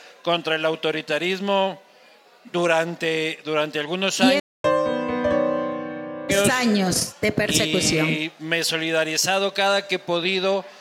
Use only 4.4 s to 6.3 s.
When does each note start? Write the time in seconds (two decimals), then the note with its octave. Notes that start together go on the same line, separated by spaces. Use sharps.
4.64 D#3 C5 D5
4.86 B3
5.09 B3
5.24 D5
5.31 D#3 C#5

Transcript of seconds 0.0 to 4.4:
contra el autoritarismo durante, durante algunos años.